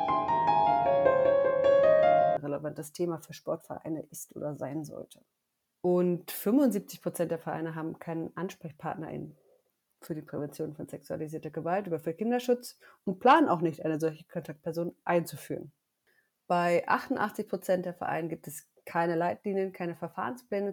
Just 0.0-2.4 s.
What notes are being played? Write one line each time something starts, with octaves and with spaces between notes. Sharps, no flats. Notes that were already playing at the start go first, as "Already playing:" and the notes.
Already playing: G5 G#5
C6
A#5
G#5
F5
C#5
C5
C#5
C5
C#5
D#5
F5